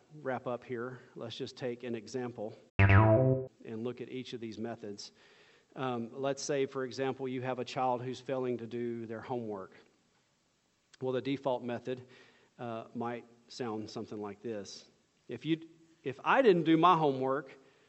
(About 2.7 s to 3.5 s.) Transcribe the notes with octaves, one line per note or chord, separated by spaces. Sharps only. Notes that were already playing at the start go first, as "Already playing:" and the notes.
G2
G2
A2
C3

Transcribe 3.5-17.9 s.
and look at each of these methods. Um, let's say, for example, you have a child who's failing to do their homework. Well, the default method uh, might sound something like this if, you, if I didn't do my homework,